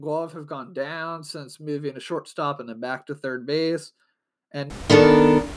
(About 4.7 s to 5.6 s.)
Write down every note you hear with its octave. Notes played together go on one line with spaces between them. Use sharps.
D#3 B3 D4 A4 A#4